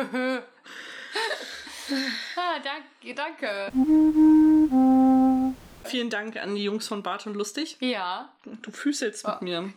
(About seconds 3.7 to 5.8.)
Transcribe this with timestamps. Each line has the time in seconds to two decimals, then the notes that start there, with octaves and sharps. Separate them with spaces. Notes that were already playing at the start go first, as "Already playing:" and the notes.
3.74 C4
3.86 D#4
4.14 D#4
4.70 C4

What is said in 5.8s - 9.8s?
Vielen Dank an die Jungs von Bart und Lustig. Ja. Du füßelst mit mir.